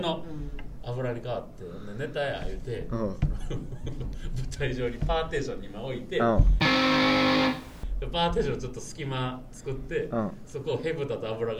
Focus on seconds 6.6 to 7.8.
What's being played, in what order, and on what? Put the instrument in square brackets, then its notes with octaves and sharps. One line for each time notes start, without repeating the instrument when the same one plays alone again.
[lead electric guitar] D#3 C4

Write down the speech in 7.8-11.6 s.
でパーテーションちょっと隙間作って、うん。そこをヘブタと油うん。